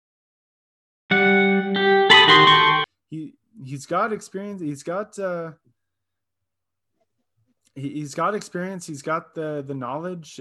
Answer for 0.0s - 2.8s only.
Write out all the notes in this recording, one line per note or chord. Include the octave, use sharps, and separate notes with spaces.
G3 F#5
G4
A4 B5 C6 D#6
D#3 F#4 G4 C6
A4 G5 C6 C#6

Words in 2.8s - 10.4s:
he he's got experience. He's got uh he, he's got experience. He's got the the knowledge.